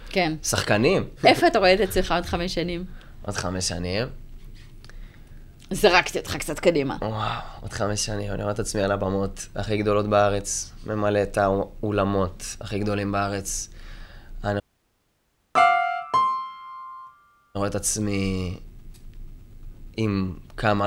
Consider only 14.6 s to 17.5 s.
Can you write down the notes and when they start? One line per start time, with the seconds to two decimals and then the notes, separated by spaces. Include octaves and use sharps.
15.55 F5 F#5 D6 E6
16.14 C6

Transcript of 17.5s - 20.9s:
רואה את עצמי עם כמה